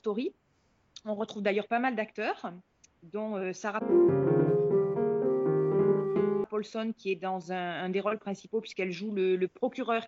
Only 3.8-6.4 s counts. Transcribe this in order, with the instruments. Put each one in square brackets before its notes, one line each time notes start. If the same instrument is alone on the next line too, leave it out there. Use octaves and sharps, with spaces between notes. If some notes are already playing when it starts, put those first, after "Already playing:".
Already playing: [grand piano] G#3 A#3 C4
[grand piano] G3 [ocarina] F4
[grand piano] C#3 [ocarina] G4
[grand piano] F3
[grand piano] D#3 [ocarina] G#4
[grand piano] D#3
[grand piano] F3 [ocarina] G#4
[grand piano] G3 [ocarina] G4
[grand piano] A#3 [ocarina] G#4
[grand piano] C4 [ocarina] G4 G#4
[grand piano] D#3
G3
G#3
G3
G#3